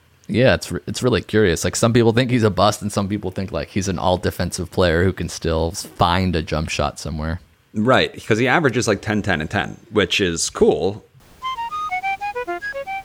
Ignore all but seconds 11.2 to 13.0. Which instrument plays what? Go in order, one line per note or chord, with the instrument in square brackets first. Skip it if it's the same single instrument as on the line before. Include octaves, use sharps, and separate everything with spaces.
[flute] C6
A#5
D#6
F#5
G5
G#5
B4
F4
G#6
C#5
G5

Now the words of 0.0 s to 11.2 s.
yeah, it's re- it's really curious. Like some people think he's a bust, and some people think like he's an all defensive player who can still find a jump shot somewhere. Right, because he averages like 10, 10, and 10, which is cool.